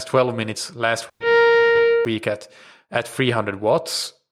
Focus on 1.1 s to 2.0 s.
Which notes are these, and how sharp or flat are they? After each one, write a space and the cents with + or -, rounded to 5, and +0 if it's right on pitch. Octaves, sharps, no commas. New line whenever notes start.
A#4 +0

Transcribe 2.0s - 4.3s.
week at at 300 watts